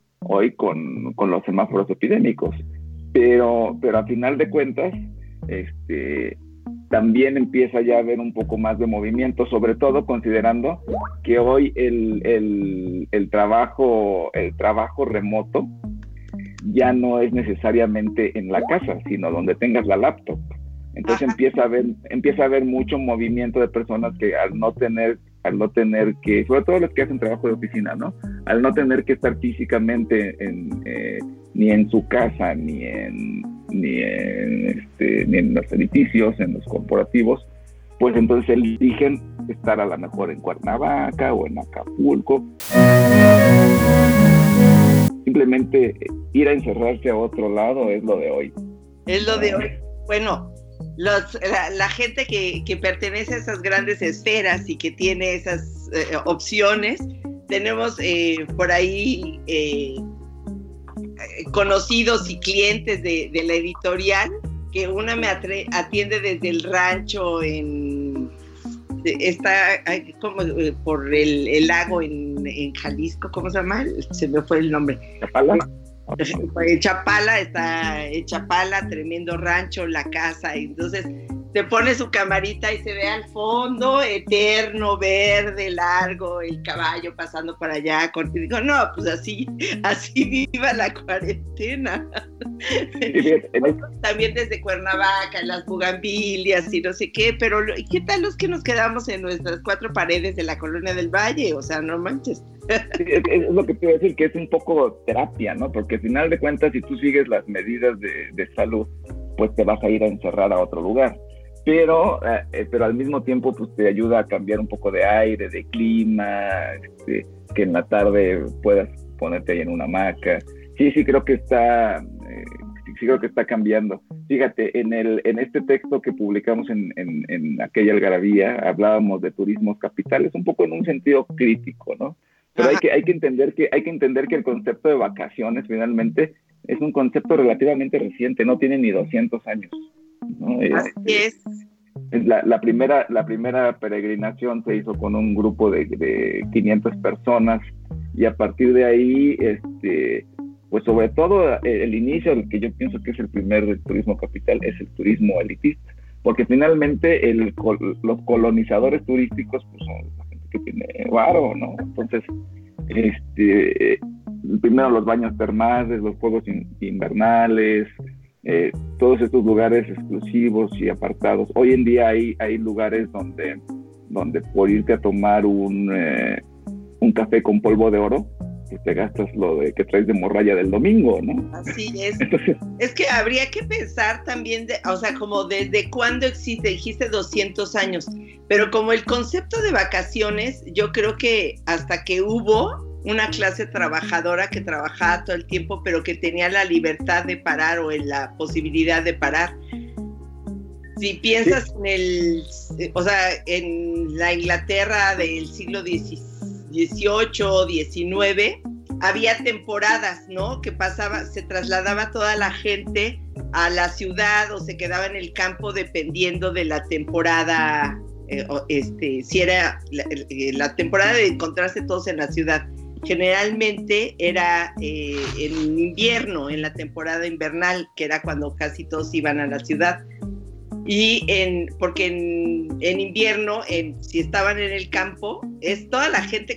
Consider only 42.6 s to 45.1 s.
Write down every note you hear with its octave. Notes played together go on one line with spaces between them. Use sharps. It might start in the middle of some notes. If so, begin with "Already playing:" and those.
B2 F#3 B3 D#5
G#2 G#3 B3 D#5
B2 F#3 B3 C#5
D#2 D#3 B3
D#2 D#3 G#3
G#2 D#3 B3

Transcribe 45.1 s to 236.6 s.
Simplemente ir a encerrarse a otro lado es lo de hoy. Es lo de hoy. Bueno, los, la, gente que, que, pertenece a esas grandes esferas y que tiene esas eh, opciones, tenemos eh, por ahí eh, conocidos y clientes de, la editorial, que una me atiende desde el rancho en está como por el, lago en, en, Jalisco, ¿cómo se llama? Se me fue el nombre. Chapala. Chapala está Chapala, tremendo rancho, la casa, entonces se pone su camarita y se ve al fondo eterno, verde, largo, el caballo pasando para allá. Y digo, no, pues así, así viva la cuarentena. También desde Cuernavaca, las bugambilias y no sé qué, pero ¿qué tal los que nos quedamos en nuestras cuatro paredes de la colonia del Valle? O sea, no manches. es, lo que te iba a decir, que es un poco terapia, ¿no? Porque al final de cuentas, si tú sigues las medidas de, de salud, pues te vas a ir a encerrar a otro lugar pero, eh, eh, pero al mismo tiempo pues te ayuda a cambiar un poco de aire, de clima, este, que en la tarde puedas ponerte ahí en una hamaca. Sí, sí creo que está, eh, sí, creo que está cambiando. Fíjate, en el, en este texto que publicamos en, en, en aquella algarabía hablábamos de turismos capitales, un poco en un sentido crítico, ¿no? Pero hay que, hay que entender que hay que entender que el concepto de vacaciones finalmente es un concepto relativamente reciente, no tiene ni 200 años. Así este, es. La, primera, la primera peregrinación se hizo con un grupo de, de 500 personas y a partir de ahí, este, pues sobre todo el, inicio, el que yo pienso que es el primer turismo capital, es el turismo elitista, porque finalmente el, los colonizadores turísticos pues, son la gente que tiene varo, ¿no? Entonces, este, primero los baños termales, los juegos invernales, eh, todos estos lugares exclusivos y apartados. Hoy en día hay, hay lugares donde, donde por irte a tomar un, eh, un café con polvo de oro, pues te gastas lo de que traes de morralla del domingo, ¿no? Así es. es que habría que pensar también, de, o sea, como desde cuándo existe, dijiste 200 años, pero como el concepto de vacaciones, yo creo que hasta que hubo, una clase trabajadora que trabajaba todo el tiempo, pero que tenía la libertad de parar o en la posibilidad de parar. Si piensas en el, o sea, en la Inglaterra del siglo XVIII, XIX, había temporadas, ¿no? Que pasaba, se trasladaba toda la gente a la ciudad o se quedaba en el campo dependiendo de la temporada, eh, este, si era la, eh, la temporada de encontrarse todos en la ciudad generalmente era eh, en invierno, en la temporada invernal, que era cuando casi todos iban a la ciudad. Y en, porque en, invierno, en, si estaban en el campo, es toda la gente